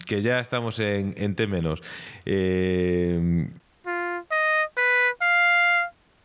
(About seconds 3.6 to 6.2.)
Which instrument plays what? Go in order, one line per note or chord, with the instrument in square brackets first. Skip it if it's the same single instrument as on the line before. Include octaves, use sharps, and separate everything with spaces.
[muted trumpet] F4
D#5
B4
F5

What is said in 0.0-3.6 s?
que ya estamos en, en T menos. Eh,